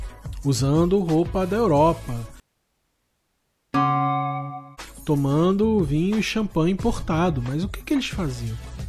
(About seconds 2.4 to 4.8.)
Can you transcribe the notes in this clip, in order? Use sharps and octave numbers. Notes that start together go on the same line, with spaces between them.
C#3 C#4 F#5 C6 D6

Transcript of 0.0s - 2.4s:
usando roupa da Europa,